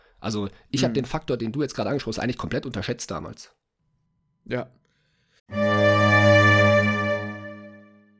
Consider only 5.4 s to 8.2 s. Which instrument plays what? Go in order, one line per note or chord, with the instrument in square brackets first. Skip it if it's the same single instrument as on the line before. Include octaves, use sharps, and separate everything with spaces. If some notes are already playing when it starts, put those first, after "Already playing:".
[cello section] G#2 D5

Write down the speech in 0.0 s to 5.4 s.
Also ich mhm. habe den Faktor, den du jetzt gerade angesprochen hast, eigentlich komplett unterschätzt damals. Ja.